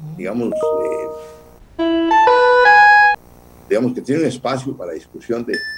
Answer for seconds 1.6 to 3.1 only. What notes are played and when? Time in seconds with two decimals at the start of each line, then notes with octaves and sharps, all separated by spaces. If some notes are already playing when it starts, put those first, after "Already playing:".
1.79 E4
2.10 A5
2.27 B4
2.65 G#5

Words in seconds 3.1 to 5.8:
digamos que tiene un espacio para discusión de,